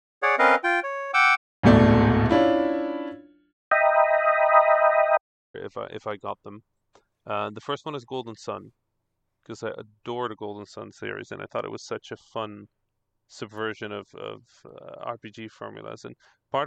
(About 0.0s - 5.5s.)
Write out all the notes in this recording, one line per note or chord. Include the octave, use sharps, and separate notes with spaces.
G#4 C#5 D5 F#5
C4 C#4 A#4 B4 D#5 F5
F4 G5
C#5
F#5 G5 D6 E6
D1 A#1 G#2 B2 A3 D5
C#4 D4 E4 F4
D#5 E5 G5 A#5 B5 D#6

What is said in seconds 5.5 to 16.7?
if I if I got them. Uh, the first one is Golden Sun, because I adore the Golden Sun series, and I thought it was such a fun subversion of of uh, RPG formulas. And part